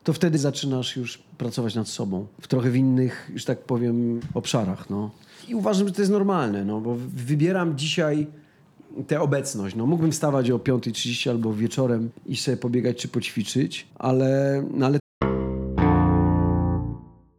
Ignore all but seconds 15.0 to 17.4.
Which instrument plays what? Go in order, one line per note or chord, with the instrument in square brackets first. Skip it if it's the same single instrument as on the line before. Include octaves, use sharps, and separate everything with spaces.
[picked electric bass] C2
[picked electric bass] A#1 D3 [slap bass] F2